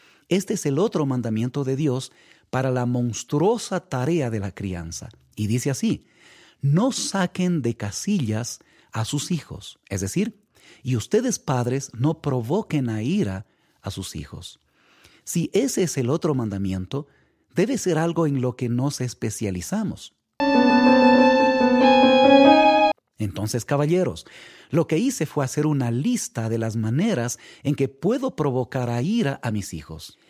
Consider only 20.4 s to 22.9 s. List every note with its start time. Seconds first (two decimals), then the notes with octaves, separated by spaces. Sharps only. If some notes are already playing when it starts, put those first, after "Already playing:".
Already playing: C#4 D4 A5
20.54 B3
20.70 B3
20.86 C4
21.02 B3
21.14 C#4
21.18 C4
21.40 C4
21.60 B3
21.81 C4 G#5
22.03 C4
22.24 C#4
22.45 D#4